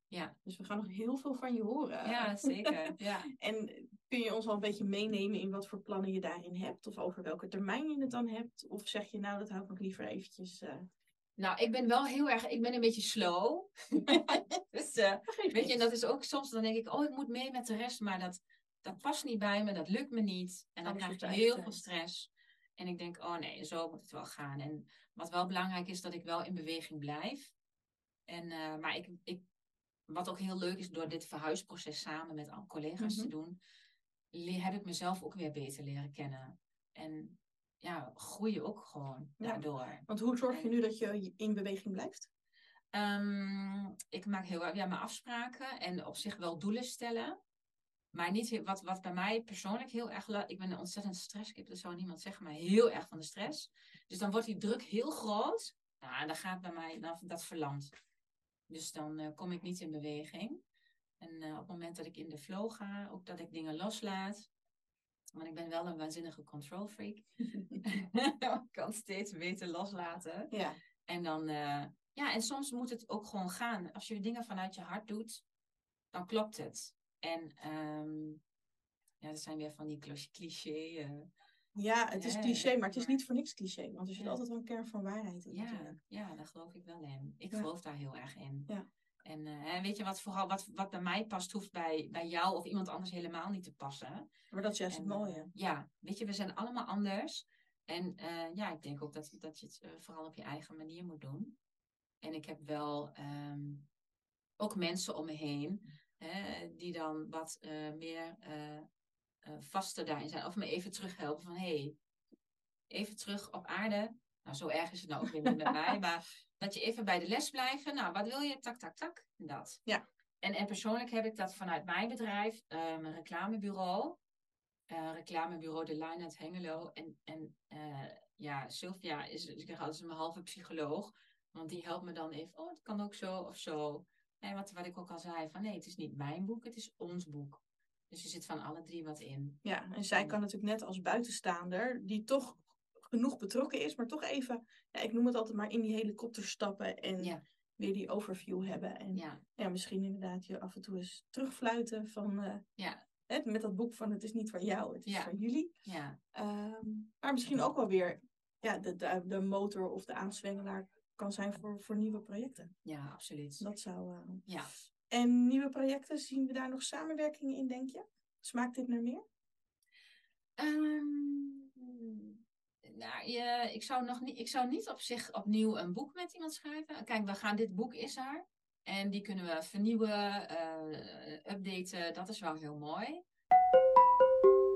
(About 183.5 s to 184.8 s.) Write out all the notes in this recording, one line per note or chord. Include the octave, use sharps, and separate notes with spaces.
F#5
C5
B5
C5
G4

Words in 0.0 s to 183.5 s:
Ja. Dus we gaan nog heel veel van je horen. Ja, zeker. Ja. En kun je ons al een beetje meenemen in wat voor plannen je daarin hebt? Of over welke termijn je het dan hebt? Of zeg je nou, dat hou ik nog liever eventjes... Uh... Nou, ik ben wel heel erg, ik ben een beetje slow. dus, uh, weet je, en dat is ook soms, dan denk ik, oh, ik moet mee met de rest, maar dat, dat past niet bij me, dat lukt me niet. En dan krijg ik heel veel stress. En ik denk, oh nee, zo moet het wel gaan. En wat wel belangrijk is, dat ik wel in beweging blijf. En, uh, maar ik, ik, wat ook heel leuk is, door dit verhuisproces samen met collega's te mhm. doen, heb ik mezelf ook weer beter leren kennen. En ja, groei ook gewoon daardoor. Want hoe zorg je nu dat je in beweging blijft? Um, ik maak heel ja, mijn afspraken en op zich wel doelen stellen. Maar niet wat, wat bij mij persoonlijk heel erg. Ik ben een ontzettend stresskip, dat zou niemand zeggen, maar heel erg van de stress. Dus dan wordt die druk heel groot. Nou, en dan gaat bij mij dan, dat verlamt. Dus dan uh, kom ik niet in beweging. En uh, op het moment dat ik in de flow ga, ook dat ik dingen loslaat. Want ik ben wel een waanzinnige control freak. ik kan steeds beter loslaten. Ja. En dan, uh, ja, en soms moet het ook gewoon gaan. Als je dingen vanuit je hart doet, dan klopt het. En um, ja, dat zijn weer van die cliché. Uh, ja, het is cliché, maar het is niet voor niks cliché. Want er zit altijd wel een kern van waarheid in. Ja, ja, daar geloof ik wel in. Ik geloof daar heel erg in. Ja. En uh, weet je wat vooral wat, wat bij mij past, hoeft bij, bij jou of iemand anders helemaal niet te passen. Maar dat is juist het mooie. Uh, ja, weet je, we zijn allemaal anders. En uh, ja, ik denk ook dat, dat je het vooral op je eigen manier moet doen. En ik heb wel um, ook mensen om me heen hè, die dan wat meer vaster daarin zijn. Of me even terughelpen van hé, hey, even terug op aarde. Nou, zo erg is het nou ook weer niet met mij. Maar dat je even bij de les blijven. Nou, wat wil je? Tak, tak, tak. Dat. Ja. En, en persoonlijk heb ik dat vanuit mijn bedrijf, uh, mijn reclamebureau. Uh, reclamebureau De Line uit Hengelo. En, en uh, ja, Sylvia is, ik zeg altijd, mijn halve psycholoog. Want die helpt me dan even, oh, het kan ook zo of zo. En wat, wat ik ook al zei, van nee, het is niet mijn boek, het is ons boek. Dus er zit van alle drie wat in. Ja, en zij kan natuurlijk net als buitenstaander, die toch genoeg betrokken is, maar toch even, ja, ik noem het altijd maar in die helikopter stappen en weer die overview hebben. En ja. misschien inderdaad je af en toe eens terugfluiten van, uh, ja. hè, met dat boek van het is niet van jou, het is van jullie. Ja. Um, maar misschien ook wel weer ja, de, de, de motor of de aanzwengelaar kan zijn voor, voor nieuwe projecten. Ja, absoluut. Dat zou. Uh... Ja. En nieuwe projecten, zien we daar nog samenwerkingen in, denk je? Smaakt dit naar meer? Um, nou, je, ik, zou nog niet, ik zou niet op zich opnieuw een boek met iemand schrijven. Kijk, we gaan dit boek is er. En die kunnen we vernieuwen, uh, updaten. Dat is wel heel mooi.